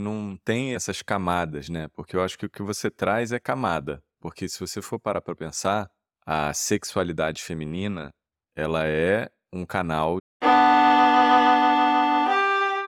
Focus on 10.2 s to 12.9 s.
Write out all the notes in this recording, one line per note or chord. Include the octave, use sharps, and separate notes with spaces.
B3 D4
G4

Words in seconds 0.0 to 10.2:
não tem essas camadas, né? Porque eu acho que o que você traz é camada. Porque se você for parar pra pensar, a sexualidade feminina, ela é um canal